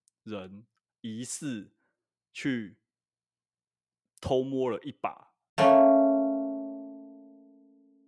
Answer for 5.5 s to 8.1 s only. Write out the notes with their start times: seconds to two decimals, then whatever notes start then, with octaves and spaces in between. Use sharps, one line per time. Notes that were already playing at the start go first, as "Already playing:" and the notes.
5.58 A3 A#3 C#4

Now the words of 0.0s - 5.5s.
人。疑似去偷摸了一把